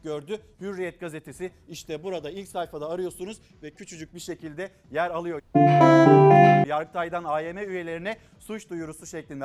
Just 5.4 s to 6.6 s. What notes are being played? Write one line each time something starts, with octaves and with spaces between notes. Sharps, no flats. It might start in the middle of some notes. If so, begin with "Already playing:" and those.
D3 F4
C4 E4
D3 G4
G3 F4